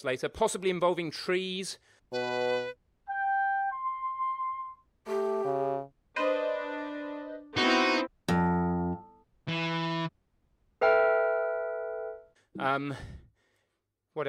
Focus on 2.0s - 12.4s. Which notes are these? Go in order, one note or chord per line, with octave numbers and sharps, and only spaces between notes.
B2 B4
G5
C6
A3 G4
C#3
D4 B4 C5 D#5
B3 C4 D#4 E4 F#4
F2
E3
A4 B4 E5 G5 F6